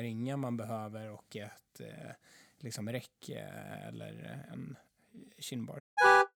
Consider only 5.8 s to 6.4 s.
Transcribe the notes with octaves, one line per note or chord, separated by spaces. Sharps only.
G4 B4 G#5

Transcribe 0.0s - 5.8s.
ringar man behöver och ett eh, liksom räck eh, eller en kindbar